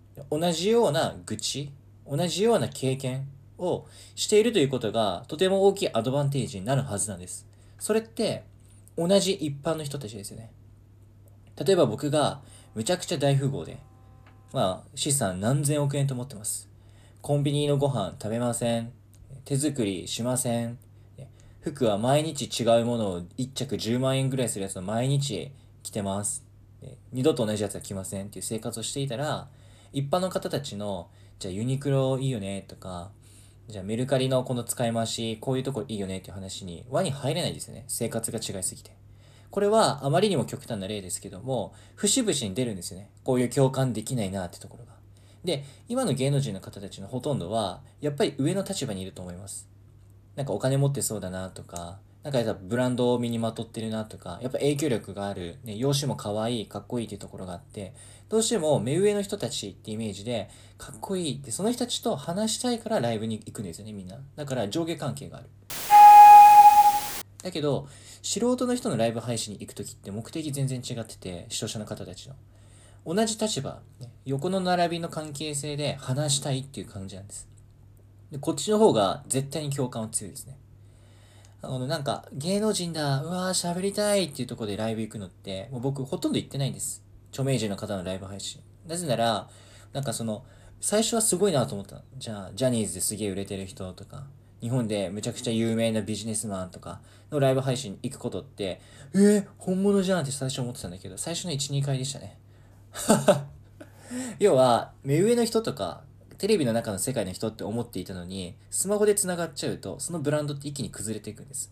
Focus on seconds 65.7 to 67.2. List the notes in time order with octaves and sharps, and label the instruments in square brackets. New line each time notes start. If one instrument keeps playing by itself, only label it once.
[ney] G#5